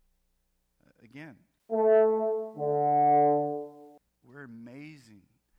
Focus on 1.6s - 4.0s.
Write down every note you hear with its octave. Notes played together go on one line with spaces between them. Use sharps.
A3
D3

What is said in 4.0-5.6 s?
we're amazing